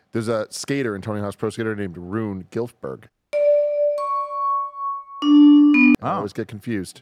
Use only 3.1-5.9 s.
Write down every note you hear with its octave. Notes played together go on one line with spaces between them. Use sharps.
D5
C#6
D4
B3